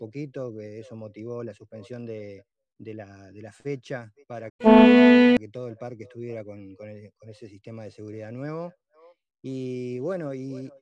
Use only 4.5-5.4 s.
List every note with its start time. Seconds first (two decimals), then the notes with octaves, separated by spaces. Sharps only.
4.64 A3 B3